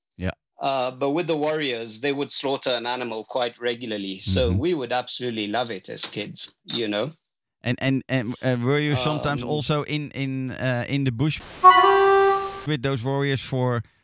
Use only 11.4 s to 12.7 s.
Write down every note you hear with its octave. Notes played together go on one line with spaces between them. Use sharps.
F#4
B5
F4
G4